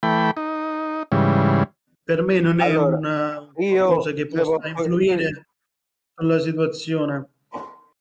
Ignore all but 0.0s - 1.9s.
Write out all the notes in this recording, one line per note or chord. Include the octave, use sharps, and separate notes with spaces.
E3 A3 G5 B5
D#4
G#2 C#3 E3 G3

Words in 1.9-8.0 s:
per me non è Allora, una cosa che devo- possa influire sulla situazione.